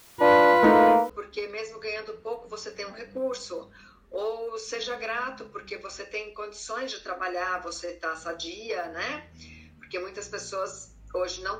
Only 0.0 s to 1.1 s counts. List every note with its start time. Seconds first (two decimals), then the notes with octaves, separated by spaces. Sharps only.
0.21 D4 F4 B4
0.63 A3 A#3 D#4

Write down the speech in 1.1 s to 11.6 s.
porque mesmo ganhando pouco você tem um recurso, ou seja grato porque você tem condições de trabalhar, você está sadia, né? Porque muitas pessoas hoje não